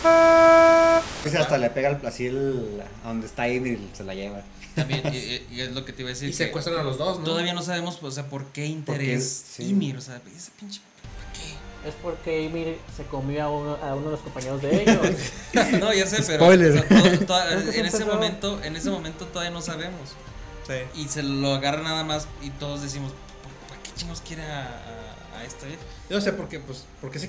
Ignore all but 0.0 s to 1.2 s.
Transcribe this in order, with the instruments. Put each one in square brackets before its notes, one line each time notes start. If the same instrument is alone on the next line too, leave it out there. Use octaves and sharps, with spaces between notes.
[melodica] E4